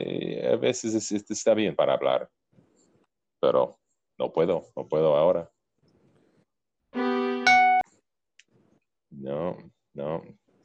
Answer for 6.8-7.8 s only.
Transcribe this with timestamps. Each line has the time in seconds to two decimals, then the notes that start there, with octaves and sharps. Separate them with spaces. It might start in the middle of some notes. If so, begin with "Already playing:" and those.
6.96 B3 G4
7.47 F#5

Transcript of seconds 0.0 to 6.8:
a veces está bien para hablar, pero no puedo, no puedo ahora.